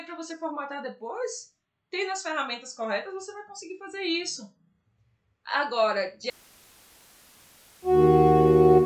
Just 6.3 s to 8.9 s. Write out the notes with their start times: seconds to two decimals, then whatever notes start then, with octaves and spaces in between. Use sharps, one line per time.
7.85 D#2 F#4